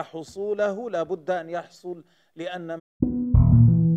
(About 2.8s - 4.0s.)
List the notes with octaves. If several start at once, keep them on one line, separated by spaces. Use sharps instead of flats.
B3
D#1
A#2
E3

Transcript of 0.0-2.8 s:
حصوله لابد أن يحصل لأن